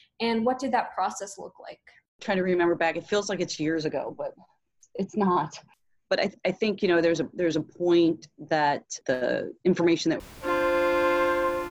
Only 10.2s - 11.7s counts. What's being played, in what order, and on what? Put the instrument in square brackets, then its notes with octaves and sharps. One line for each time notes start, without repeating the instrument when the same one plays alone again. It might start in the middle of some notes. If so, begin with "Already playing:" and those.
[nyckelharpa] D4 F4 [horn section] C5